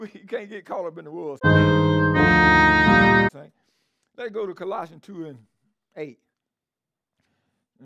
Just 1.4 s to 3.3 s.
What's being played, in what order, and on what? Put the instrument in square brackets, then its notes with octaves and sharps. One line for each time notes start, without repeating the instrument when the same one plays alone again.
[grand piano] G2 D#3 G#3 D#4 [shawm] C5
[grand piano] D2 D3 F3 [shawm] D#4
[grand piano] A#2 G3 A#3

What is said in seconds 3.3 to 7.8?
saint. Let's go to Colossians 2 and 8. Let